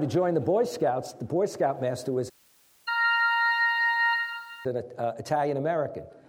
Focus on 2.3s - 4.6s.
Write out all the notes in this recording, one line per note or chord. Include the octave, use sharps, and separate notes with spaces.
A#5 F6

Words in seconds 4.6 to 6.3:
an uh, Italian American